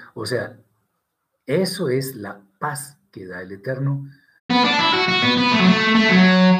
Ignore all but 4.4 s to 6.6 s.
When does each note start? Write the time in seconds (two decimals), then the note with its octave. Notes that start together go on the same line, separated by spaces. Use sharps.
4.51 B3
4.65 D4
4.79 E4
4.94 F#4
5.08 F#4
5.22 B3
5.37 B3
5.52 A3
5.59 F#3
5.66 A3
5.95 A3
6.10 F#3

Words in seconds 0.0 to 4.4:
O sea, eso es la paz que da el Eterno